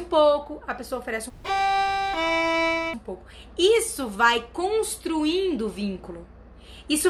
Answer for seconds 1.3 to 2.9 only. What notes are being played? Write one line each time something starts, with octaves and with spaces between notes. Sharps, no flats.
G4
E4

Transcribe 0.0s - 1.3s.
um pouco, a pessoa oferece